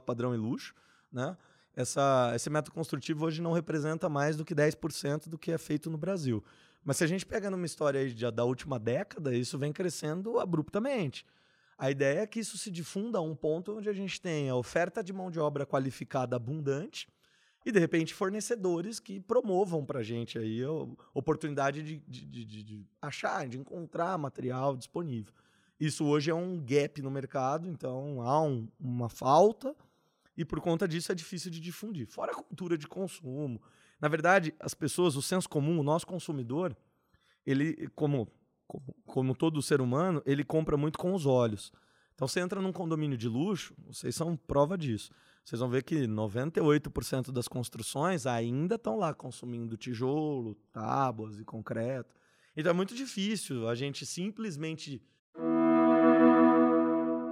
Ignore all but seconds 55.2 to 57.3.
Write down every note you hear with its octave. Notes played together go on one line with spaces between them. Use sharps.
E3 B3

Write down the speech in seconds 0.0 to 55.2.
padrão e luxo, né? Essa, esse método construtivo hoje não representa mais do que 10% do que é feito no Brasil. Mas se a gente pega numa história aí da última década, isso vem crescendo abruptamente. A ideia é que isso se difunda a um ponto onde a gente tenha oferta de mão de obra qualificada abundante e, de repente, fornecedores que promovam para a gente aí a oportunidade de, de, de, de, achar, de encontrar material disponível. Isso hoje é um gap no mercado, então há um, uma falta e, por conta disso, é difícil de difundir. Fora a cultura de consumo. Na verdade, as pessoas, o senso comum, o nosso consumidor, ele, como como, como todo ser humano, ele compra muito com os olhos. Então você entra num condomínio de luxo, vocês são prova disso. Vocês vão ver que 98% das construções ainda estão lá consumindo tijolo, tábuas e concreto. Então é muito difícil a gente simplesmente